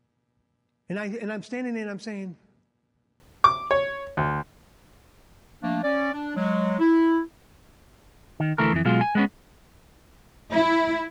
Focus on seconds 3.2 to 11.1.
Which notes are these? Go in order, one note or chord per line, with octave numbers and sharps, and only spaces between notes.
D6
C#5
D2
F3 A3 A#3 D4
C#4 D5
D4
F#3 G#3
E4
D#3
D2 E3 A3 A#4
F2 E3
B2 F#3 G#3 F4
G#5
G#3 B3 C#4
E4